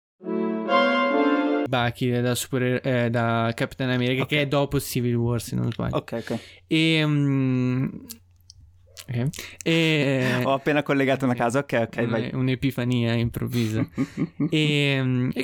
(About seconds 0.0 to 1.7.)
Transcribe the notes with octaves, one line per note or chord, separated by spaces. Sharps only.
F#3 A3 E4
G#3 B3 C5 C#5 F5 C6
C#4 D4 F4 A4 C5 F5